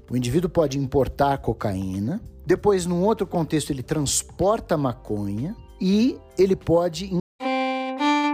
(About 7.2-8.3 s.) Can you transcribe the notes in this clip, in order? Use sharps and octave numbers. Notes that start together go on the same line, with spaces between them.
C4
D4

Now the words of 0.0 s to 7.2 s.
O indivíduo pode importar cocaína, depois, num outro contexto, ele transporta maconha, e ele pode